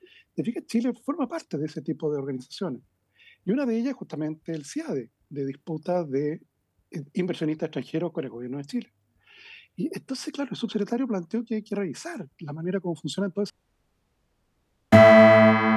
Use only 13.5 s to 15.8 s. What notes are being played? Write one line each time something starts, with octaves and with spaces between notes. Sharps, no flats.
A2 E5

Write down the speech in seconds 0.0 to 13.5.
que Chile forma parte de ese tipo de organizaciones. Y una de ellas es justamente el CIADE, de disputa de eh, inversionistas extranjeros con el gobierno de Chile. Y entonces, claro, el subsecretario planteó que hay que revisar la manera como funcionan todas